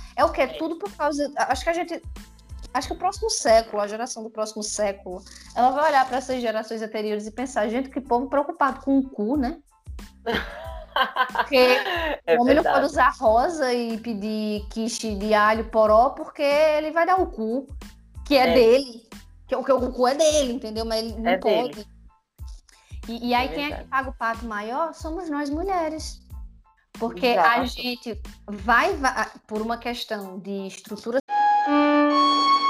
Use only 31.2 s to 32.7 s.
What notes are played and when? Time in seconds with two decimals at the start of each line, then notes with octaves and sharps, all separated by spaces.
31.31 G#5
31.69 D4
32.12 C#6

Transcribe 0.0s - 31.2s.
É o que? É tudo por causa. Acho que a gente. Acho que o próximo século, a geração do próximo século, ela vai olhar para essas gerações anteriores e pensar, gente, que povo preocupado com o cu, né? Porque é o homem não pode usar rosa e pedir quiche de alho poró porque ele vai dar o cu, que é, é. dele. Que, que o cu é dele, entendeu? Mas ele não é pode. Dele. E, e aí, é quem é que paga o pato maior? Somos nós mulheres. Porque Exato. a gente vai, vai, por uma questão de estrutura